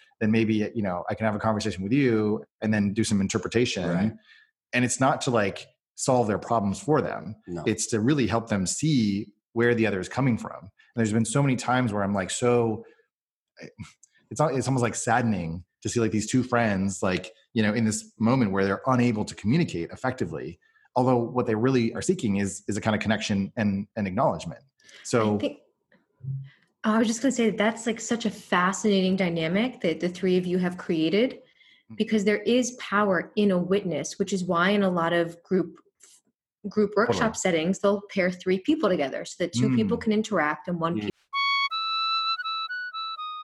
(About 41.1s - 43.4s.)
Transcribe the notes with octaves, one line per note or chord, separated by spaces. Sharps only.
C#6
E6
F#6
E6
F#6
E6
D#6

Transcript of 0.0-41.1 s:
then maybe you know i can have a conversation with you and then do some interpretation right. and it's not to like solve their problems for them no. it's to really help them see where the other is coming from and there's been so many times where i'm like so it's it's almost like saddening to see like these two friends like you know in this moment where they're unable to communicate effectively although what they really are seeking is is a kind of connection and and acknowledgement so I, think, I was just going to say that that's like such a fascinating dynamic that the three of you have created mm-hmm. because there is power in a witness which is why in a lot of group group workshop totally. settings they'll pair three people together so that two mm. people can interact and one mm.